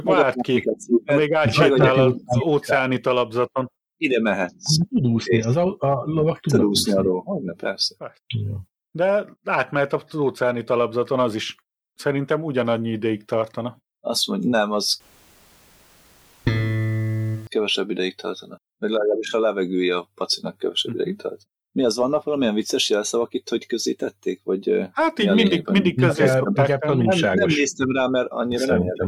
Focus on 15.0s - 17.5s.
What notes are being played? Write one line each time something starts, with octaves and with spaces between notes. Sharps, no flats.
A2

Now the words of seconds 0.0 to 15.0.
várt ki, még átsétál az óceáni talapzaton. Ide mehetsz. Tud úszni, az a, a lovak Tud tudnak úszni arról. Hogyne, persze. Ja. De átmehet az óceáni talapzaton, az is szerintem ugyanannyi ideig tartana. Azt mondja, nem, az